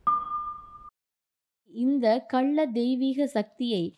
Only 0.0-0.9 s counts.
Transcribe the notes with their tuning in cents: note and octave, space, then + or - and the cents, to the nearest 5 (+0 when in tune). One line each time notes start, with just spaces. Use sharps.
D6 +40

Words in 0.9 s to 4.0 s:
இந்த கள்ள தெய்வீக சக்தியை